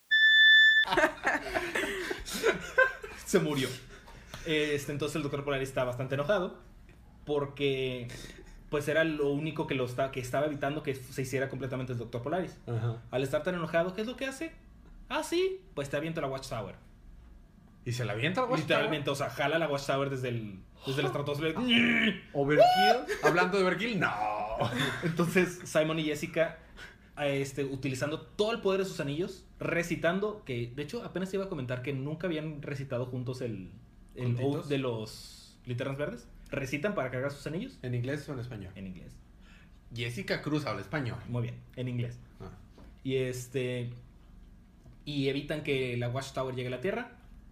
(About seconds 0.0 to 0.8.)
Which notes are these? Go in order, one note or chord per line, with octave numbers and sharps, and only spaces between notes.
A6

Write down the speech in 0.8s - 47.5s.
se murió. Este, entonces el doctor Polaris está bastante enojado porque pues era lo único que, lo está, que estaba evitando que se hiciera completamente el doctor Polaris. Ajá. Al estar tan enojado, ¿qué es lo que hace? Ah, sí, pues te avienta la Watchtower. ¿Y se la avienta la Watchtower? Literalmente, o sea, jala la Watchtower desde el, desde la estratosfera. ¿Overkill? Hablando de Overkill, no. Entonces, Simon y Jessica, este, utilizando todo el poder de sus anillos, recitando, que de hecho apenas te iba a comentar que nunca habían recitado juntos el, el oath de los linternas verdes. Recitan para cargar sus anillos ¿En inglés o en español? en inglés. Jessica Cruz habla español. Muy bien, en inglés. Ah. Y este. Y evitan que la Watchtower llegue a la Tierra.